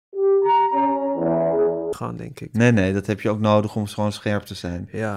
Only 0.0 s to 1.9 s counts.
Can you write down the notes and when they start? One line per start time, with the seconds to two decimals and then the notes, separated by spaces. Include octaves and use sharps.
0.14 G4
0.43 A#5
0.73 C#4
1.16 E2
1.52 G#4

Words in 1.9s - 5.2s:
gaan, denk ik. Nee, nee, dat heb je ook nodig om gewoon scherp te zijn. Ja.